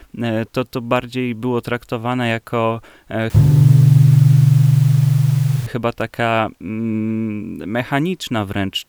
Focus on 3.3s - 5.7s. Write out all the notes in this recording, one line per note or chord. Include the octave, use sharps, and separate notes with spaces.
G#2 B2 D3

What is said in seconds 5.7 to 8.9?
chyba taka mm, mechaniczna wręcz